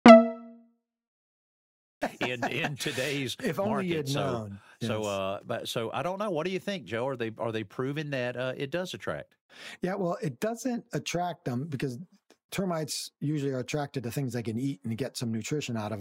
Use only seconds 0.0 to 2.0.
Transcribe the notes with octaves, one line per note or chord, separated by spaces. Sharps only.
A#3 E5